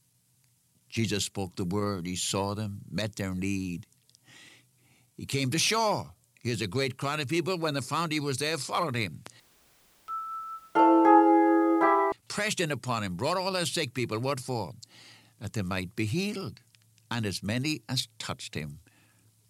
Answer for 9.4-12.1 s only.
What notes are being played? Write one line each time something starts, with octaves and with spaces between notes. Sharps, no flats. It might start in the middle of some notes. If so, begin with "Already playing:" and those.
E6
A3 E4 A4 C5 F5
G#4
E4 G4